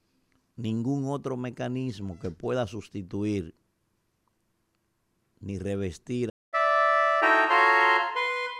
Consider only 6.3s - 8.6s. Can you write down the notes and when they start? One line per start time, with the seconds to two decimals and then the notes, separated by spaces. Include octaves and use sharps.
6.54 D5 E5
7.22 D#4 E4 F#4 A4 G5 A#5
7.50 F4 F#4 A4 C#5 A#5 C6
8.16 B4 C6